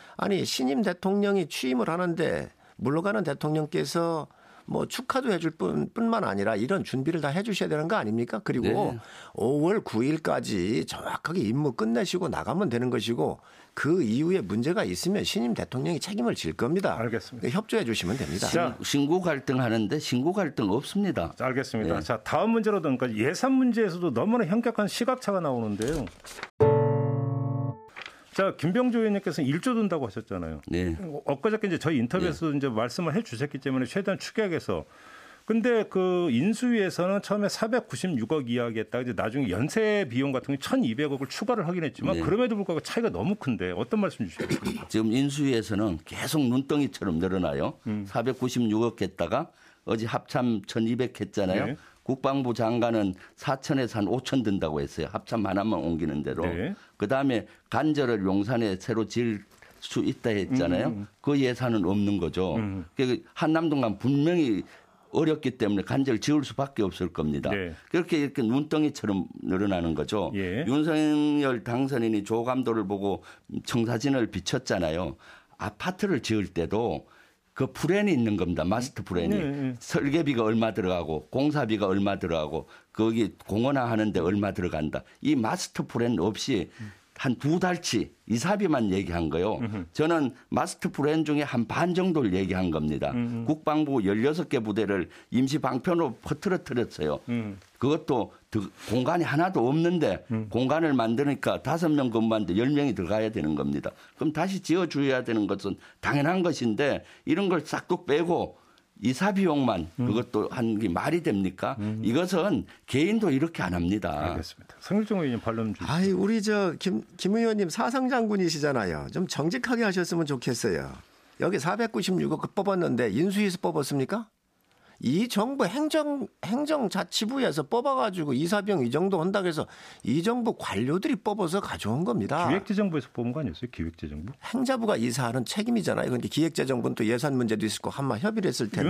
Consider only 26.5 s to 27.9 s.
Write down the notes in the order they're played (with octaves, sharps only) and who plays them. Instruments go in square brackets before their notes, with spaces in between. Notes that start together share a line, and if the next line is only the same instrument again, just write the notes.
[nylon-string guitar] A#2 C#3 A#3 [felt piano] A4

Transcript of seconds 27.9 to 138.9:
자, 김병조 의원님께서는 1조 든다고 하셨잖아요. 네. 엊그저께 이제 저희 인터뷰에서 네. 이제 말씀을 해 주셨기 때문에 최대한 축약해서 근데 그 인수위에서는 처음에 496억 이야기했다. 이제 나중에 연세 비용 같은 게 1,200억을 추가를 하긴 했지만 네. 그럼에도 불구하고 차이가 너무 큰데 어떤 말씀 주시겠습니까? 지금 인수위에서는 계속 눈덩이처럼 늘어나요. 음. 496억 했다가 어제 합참 1,200 했잖아요. 네. 국방부 장관은 4천에서 한 5천 든다고 했어요. 합참 하나만 옮기는 대로. 네. 그 다음에 간절을 용산에 새로 지을 수 있다 했잖아요. 음. 그 예산은 없는 거죠. 음. 그 한남동간 분명히 어렵기 때문에 간절 지을 수밖에 없을 겁니다. 네. 그렇게 이렇게 눈덩이처럼 늘어나는 거죠. 예. 윤석열 당선인이 조감도를 보고 청사진을 비쳤잖아요. 아파트를 지을 때도 그 프랜이 있는 겁니다. 마스터 프랜이. 네, 네. 설계비가 얼마 들어가고 공사비가 얼마 들어가고 거기 공원화 하는데 얼마 들어간다. 이 마스터 프랜 없이 한 두 달치 이사비만 얘기한 거요. 으흠. 저는 마스터 플랜 중에 한 반 정도를 얘기한 겁니다. 으흠. 국방부 16개 부대를 임시 방편으로 퍼트려뜨렸어요. 그것도 공간이 하나도 없는데 음. 공간을 만드니까 다섯 명 근무하는데 열 명이 들어가야 되는 겁니다. 그럼 다시 지어줘야 되는 것은 당연한 것인데 이런 걸 싹둑 빼고 이사 비용만 음. 그것도 한 게 말이 됩니까? 음. 이것은 개인도 이렇게 안 합니다. 알겠습니다. 성일종 의원님 반론 주시죠. 아이 우리 저김김 의원님 사상 장군이시잖아요. 좀 정직하게 하셨으면 좋겠어요. 여기 496억 뽑았는데 인수위에서 뽑았습니까? 이 정부 행정 행정자치부에서 뽑아가지고 이사병 이 정도 한다고 해서 이 정부 관료들이 뽑아서 가져온 겁니다. 기획재정부에서 뽑은 거 아니었어요? 기획재정부? 행자부가 이사하는 책임이잖아요. 그런데 기획재정부는 또 예산 문제도 있을 거 한마 협의를 했을 텐데.